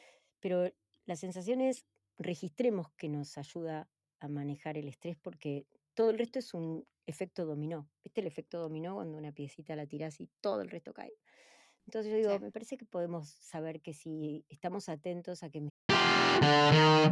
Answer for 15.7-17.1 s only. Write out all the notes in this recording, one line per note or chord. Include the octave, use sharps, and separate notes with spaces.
F4 G4
D3
D#3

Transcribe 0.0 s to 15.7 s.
Pero la sensación es, registremos que nos ayuda a manejar el estrés porque todo el resto es un efecto dominó. ¿Viste el efecto dominó cuando una piecita la tiras y todo el resto cae? Entonces yo digo, me parece que podemos saber que si estamos atentos a que me